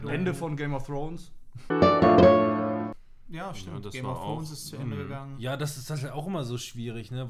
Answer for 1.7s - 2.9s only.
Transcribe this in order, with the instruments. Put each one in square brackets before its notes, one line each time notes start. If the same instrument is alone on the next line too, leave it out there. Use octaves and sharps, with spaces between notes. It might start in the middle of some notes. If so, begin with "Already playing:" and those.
Already playing: [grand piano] E3 D4 F#4 A4
[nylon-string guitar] D5
[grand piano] A2 F3 A3 D4 F4 [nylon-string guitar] C#5
[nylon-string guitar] C5
C#5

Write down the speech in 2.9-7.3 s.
Ja, stimmt. das Game war of Thrones auch- ist zu Ende Mhm. gegangen. Ja, das ist das ist auch immer so schwierig, ne?